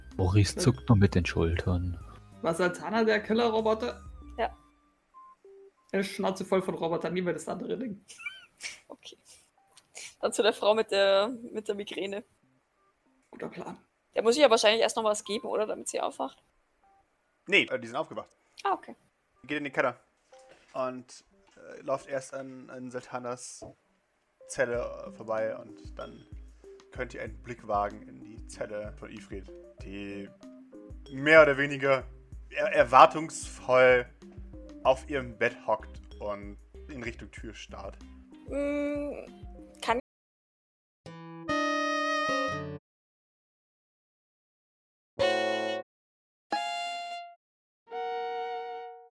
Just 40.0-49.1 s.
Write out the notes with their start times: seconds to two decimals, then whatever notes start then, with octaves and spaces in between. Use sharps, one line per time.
41.06 E3
41.49 D4 D#5
42.29 C#4 C5
42.48 F#2 D3
45.19 A2 F#4 C5 C#5
46.52 F5 G#5
47.89 A#4 F#5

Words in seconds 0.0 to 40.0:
Maurice zuckt nur mit den Schultern. War Sultana der Killerroboter? Ja. Er ist Schnauze voll von Robotern, nie mehr das andere Ding. Okay. Dann zu der Frau mit der, mit der Migräne. Guter Plan. Der muss ich ja wahrscheinlich erst noch was geben, oder? Damit sie aufwacht. Nee, äh, die sind aufgewacht. Ah, okay. Geht in den Keller. Und äh, läuft erst an, an Sultanas Zelle äh, vorbei und dann könnt ihr einen Blick wagen in die Zelle von Ifrit, die mehr oder weniger er erwartungsvoll auf ihrem Bett hockt und in Richtung Tür starrt. Hm, kann